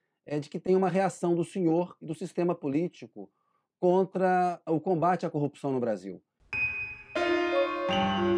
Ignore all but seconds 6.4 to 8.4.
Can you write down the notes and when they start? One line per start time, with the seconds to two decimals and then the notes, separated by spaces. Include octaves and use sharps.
6.53 D#7
7.15 D#4 F4
7.52 C#5 C#6
7.89 G2 G5 F7 F#7
8.18 F4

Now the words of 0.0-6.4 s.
é de que tem uma reação do senhor e do sistema político contra o combate à corrupção no Brasil.